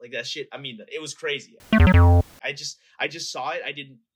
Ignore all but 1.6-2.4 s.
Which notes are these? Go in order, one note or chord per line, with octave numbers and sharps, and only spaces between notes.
A3
E2
F#3
F2